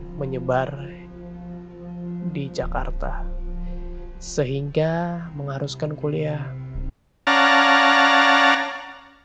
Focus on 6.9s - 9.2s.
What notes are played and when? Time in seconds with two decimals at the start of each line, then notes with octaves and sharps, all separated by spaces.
7.27 C#4 D5 F5 F#5 A5 A#5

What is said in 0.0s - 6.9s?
menyebar di Jakarta sehingga mengharuskan kuliah